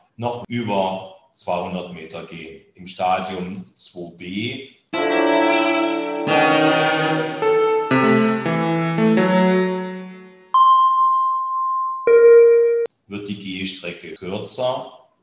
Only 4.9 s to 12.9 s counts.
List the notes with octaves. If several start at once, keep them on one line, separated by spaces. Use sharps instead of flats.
D3 F3 E4
F#3 G5
B2 D#3 C#4 F#4
A4
C3
A3
E3
A3
F#3
C6
A#4